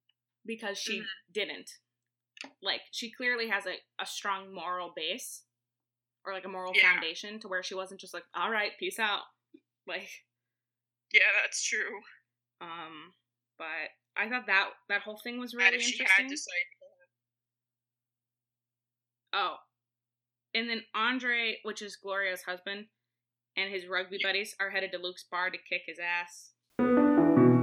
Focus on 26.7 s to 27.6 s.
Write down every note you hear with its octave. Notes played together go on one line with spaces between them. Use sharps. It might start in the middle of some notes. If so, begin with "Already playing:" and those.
B3
D4
E3
B2